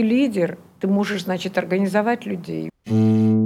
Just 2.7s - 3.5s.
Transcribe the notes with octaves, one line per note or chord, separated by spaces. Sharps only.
A2